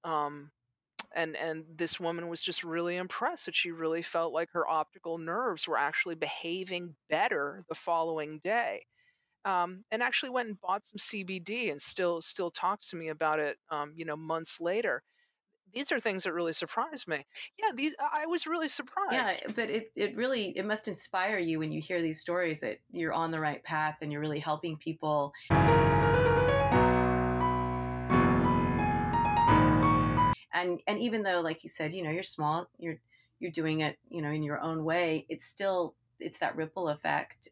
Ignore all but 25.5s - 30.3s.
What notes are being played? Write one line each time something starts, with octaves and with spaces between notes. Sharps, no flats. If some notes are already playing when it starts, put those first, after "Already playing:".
Already playing: G#1 F#2 C#3 E3
A#4
A#4
B4
A#4
B4
C#5
G#5
B1 B2 F#3 B3 A#5
B5
F#1 E2 B2 F#3 C#6
B5
G#5
A#5
G#5
A#5
A#1 G#2 D#3 B5
C#6
B5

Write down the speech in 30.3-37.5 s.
And and even though like you said you know you're small you're you're doing it you know in your own way it's still it's that ripple effect